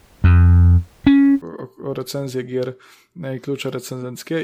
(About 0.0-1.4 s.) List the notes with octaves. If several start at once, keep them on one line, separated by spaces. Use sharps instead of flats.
F2
C#4